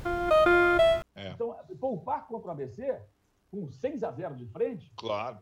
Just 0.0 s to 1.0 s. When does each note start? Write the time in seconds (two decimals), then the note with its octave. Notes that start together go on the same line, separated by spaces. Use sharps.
0.05 F4
0.30 D#5
0.46 F4
0.79 E5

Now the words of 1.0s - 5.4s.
É. Então, poupar contra o ABC, com 6 a 0 de frente, claro.